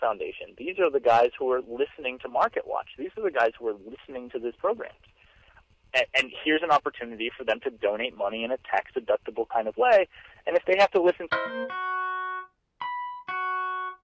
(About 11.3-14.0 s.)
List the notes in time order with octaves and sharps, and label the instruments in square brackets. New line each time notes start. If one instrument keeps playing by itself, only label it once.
[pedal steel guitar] E4 C5 D#5 F6
A#3 C5
F#4
B5
F#4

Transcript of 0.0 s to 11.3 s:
Foundation. These are the guys who are listening to Market Watch. These are the guys who are listening to this programs. And, and here's an opportunity for them to donate money in a tax deductible kind of way. And if they have to listen